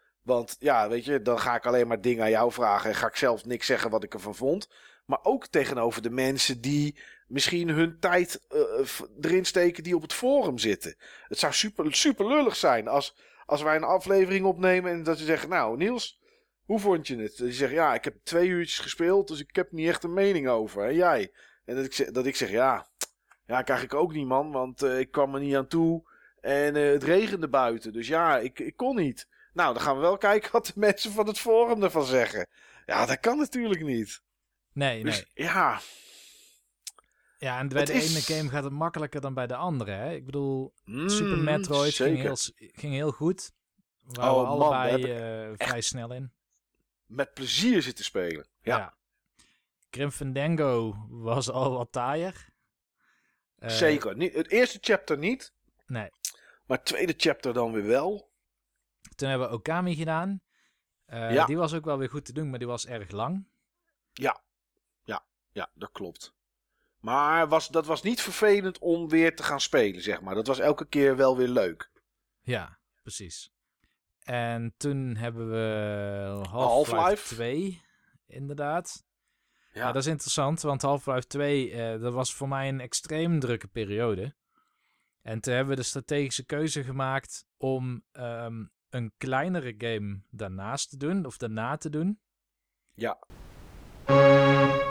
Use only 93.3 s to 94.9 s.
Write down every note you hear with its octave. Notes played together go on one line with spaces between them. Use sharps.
C#3 C#5